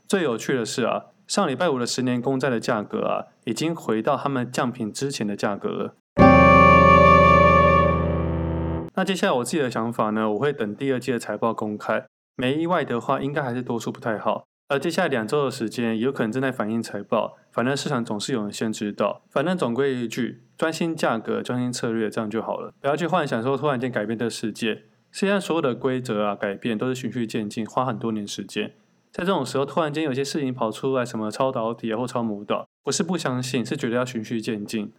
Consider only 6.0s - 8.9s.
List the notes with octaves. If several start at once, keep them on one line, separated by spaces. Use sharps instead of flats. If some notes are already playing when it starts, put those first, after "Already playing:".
E2 C3 F#3 G4 C#5 D5